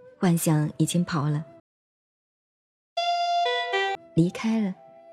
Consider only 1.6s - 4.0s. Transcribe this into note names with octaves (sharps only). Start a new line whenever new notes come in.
F5
B4
G4